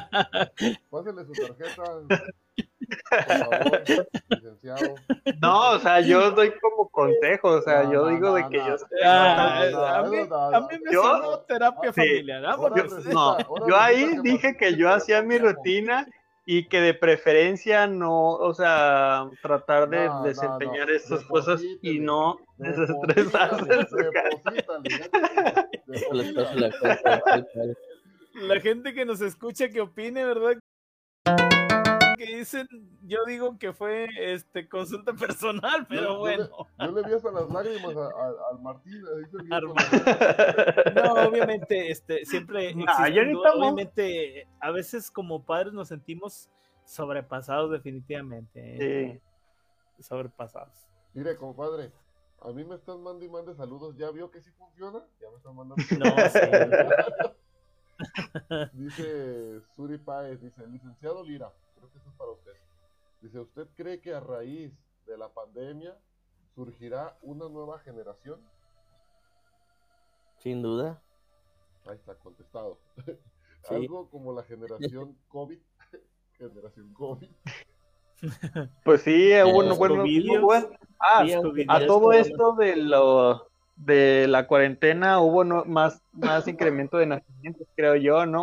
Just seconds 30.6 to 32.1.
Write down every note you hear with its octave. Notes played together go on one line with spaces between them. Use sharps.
F3
B4
C#5
A3
A3
F#5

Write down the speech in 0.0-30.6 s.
pásale su tarjeta. No, o sea, yo doy como consejo, o sea, yo digo de que yo... a, mí, me yo, terapia familiar. no, yo ahí dije que yo hacía mi rutina y que de preferencia no, o sea, tratar de desempeñar estas cosas y no la gente que nos escucha que opine, ¿verdad?